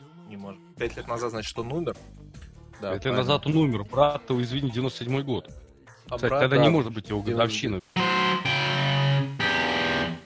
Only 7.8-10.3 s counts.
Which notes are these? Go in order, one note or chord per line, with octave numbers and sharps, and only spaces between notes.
F#3 C5
C#3 G5
E2 G4